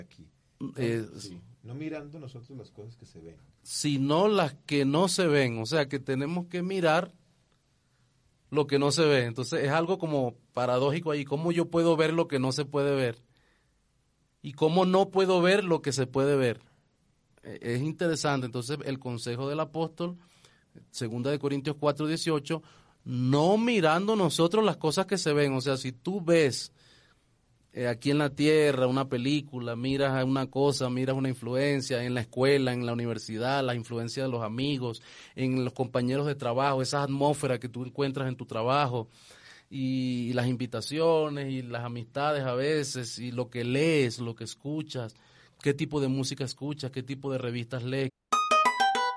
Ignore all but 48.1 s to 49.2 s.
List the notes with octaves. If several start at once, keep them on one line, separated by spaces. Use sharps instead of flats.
D#6
D#5
B5
G5
B4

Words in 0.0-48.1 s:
aquí. Eh, no mirando nosotros las cosas que se ven. Sino las que no se ven. O sea que tenemos que mirar lo que no se ve. Entonces es algo como paradójico ahí. ¿Cómo yo puedo ver lo que no se puede ver? ¿Y cómo no puedo ver lo que se puede ver? Eh, es interesante. Entonces, el consejo del apóstol, segunda de Corintios 4, 18, no mirando nosotros las cosas que se ven. O sea, si tú ves eh, aquí en la tierra una película, miras una cosa, miras una influencia en la escuela, en la universidad, la influencia de los amigos, en los compañeros de trabajo, esa atmósfera que tú encuentras en tu trabajo y las invitaciones y las amistades a veces y lo que lees, lo que escuchas qué tipo de música escuchas, qué tipo de revistas lees,